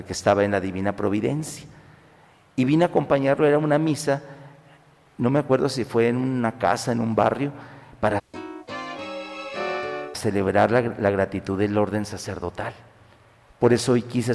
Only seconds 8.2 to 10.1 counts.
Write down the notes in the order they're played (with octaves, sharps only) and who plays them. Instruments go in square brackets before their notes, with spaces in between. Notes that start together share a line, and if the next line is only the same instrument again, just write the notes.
[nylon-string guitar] D#4 E4 F#4
[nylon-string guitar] D#3 C4 [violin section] F4 D5
[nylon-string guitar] G3 D#4 [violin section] G#4 C#5 E6
[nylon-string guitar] E2 F3 G#3 [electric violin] F#4 D5
[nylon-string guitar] D3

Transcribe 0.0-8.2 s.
que estaba en la Divina Providencia. Y vine a acompañarlo, era una misa, no me acuerdo si fue en una casa, en un barrio, para